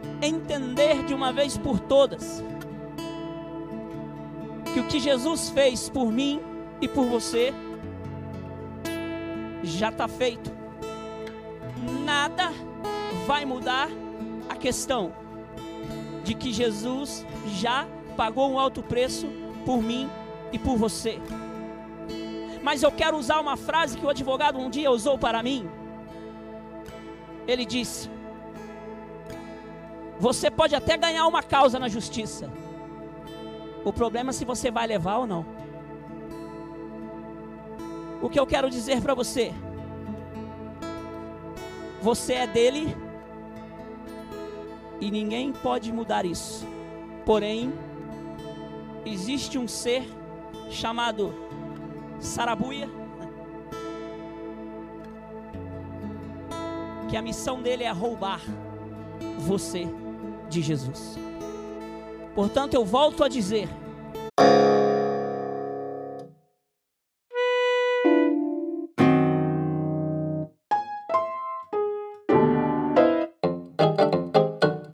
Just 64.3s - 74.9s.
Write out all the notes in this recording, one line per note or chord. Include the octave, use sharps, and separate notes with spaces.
C#2 G#2
B4
D4 E4 F4
F#2 D#3 C4 F#4 D#5
G#5
E5 C6
G#4
D#2 B2 D3 A3 D4 G4
E4 B4 C5 D#5 F5
F2
D#3 G3 D#4 E4 G#4
G3 A3 D4 E5
F2
G#3 C4 G4 G#4
B1 D3 F#4 A#4 F#5